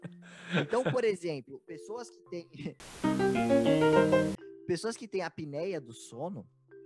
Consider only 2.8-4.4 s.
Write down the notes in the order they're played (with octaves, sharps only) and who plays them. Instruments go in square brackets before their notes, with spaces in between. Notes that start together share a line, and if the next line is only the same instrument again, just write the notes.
[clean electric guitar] C2 [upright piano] D#4
[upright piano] G4
[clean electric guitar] A#2 [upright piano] F4
[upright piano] C#4
[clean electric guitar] D#3 [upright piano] C#4
[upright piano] A#4
A#4
[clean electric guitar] G2 [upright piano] C5
[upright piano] C5